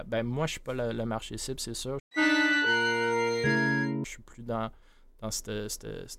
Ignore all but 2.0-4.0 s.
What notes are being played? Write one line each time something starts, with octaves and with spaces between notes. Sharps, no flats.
D4 D#4 A5 F#6 B6
A#2 A#4 C7
C#3 A3 E4 G#6